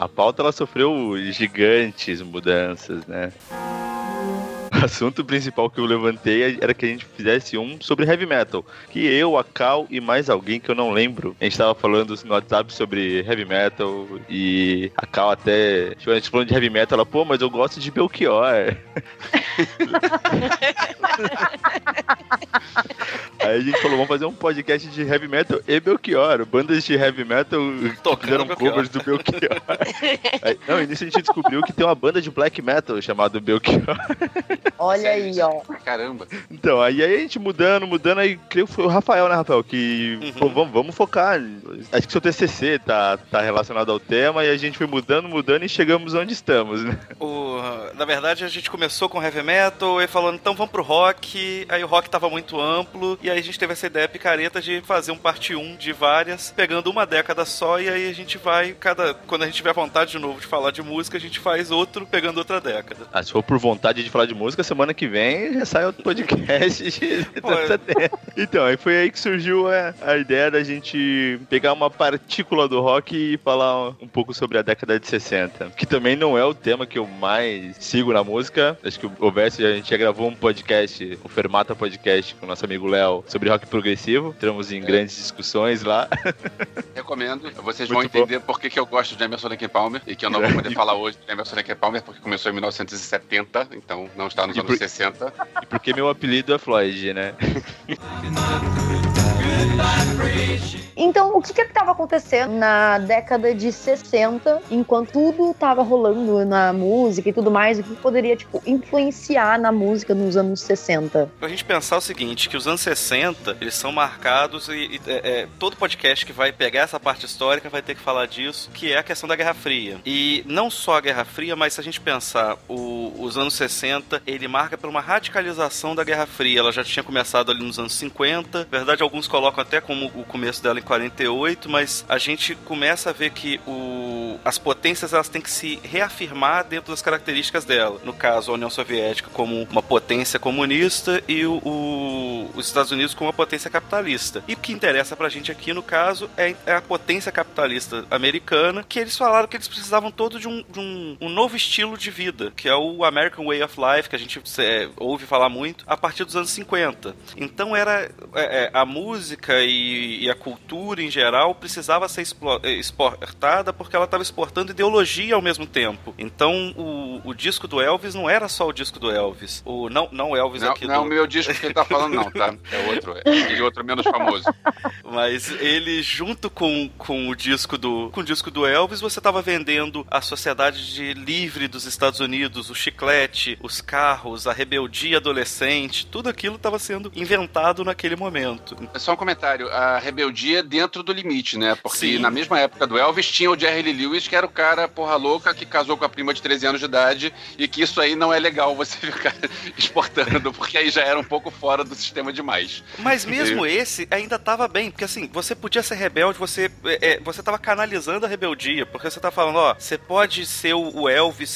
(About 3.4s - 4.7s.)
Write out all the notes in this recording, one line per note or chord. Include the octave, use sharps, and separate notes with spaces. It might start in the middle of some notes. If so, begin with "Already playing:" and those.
F3 A#3 B3 C5 G#5
G3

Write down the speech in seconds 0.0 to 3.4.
A pauta ela sofreu gigantes mudanças, né?